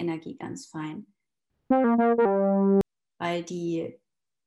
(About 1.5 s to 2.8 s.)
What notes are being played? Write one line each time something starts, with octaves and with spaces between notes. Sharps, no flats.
C4
A#3
A#3
A#3
G3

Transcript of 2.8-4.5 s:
weil die,